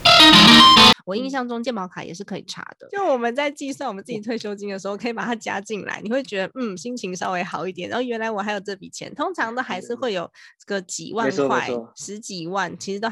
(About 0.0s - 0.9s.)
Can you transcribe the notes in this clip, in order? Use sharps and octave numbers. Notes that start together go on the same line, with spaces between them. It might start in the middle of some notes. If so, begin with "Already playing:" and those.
E5 F5
D#4
F3 G#3
A#3 D#4
C6
A3 B3